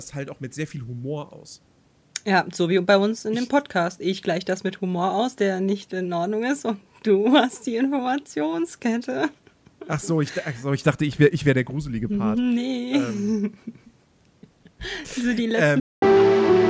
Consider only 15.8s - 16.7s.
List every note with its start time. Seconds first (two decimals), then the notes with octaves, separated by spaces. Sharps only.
16.02 A2 F#3 A3 E4 G4
16.48 F#4